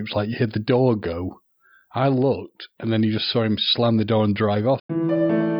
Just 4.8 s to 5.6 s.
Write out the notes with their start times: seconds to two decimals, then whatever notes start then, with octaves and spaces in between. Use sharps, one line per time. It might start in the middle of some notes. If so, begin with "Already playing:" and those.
4.89 E3
5.09 D5
5.29 A3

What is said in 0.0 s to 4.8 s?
It was like you heard the door go. I looked, and then you just saw him slam the door and drive off.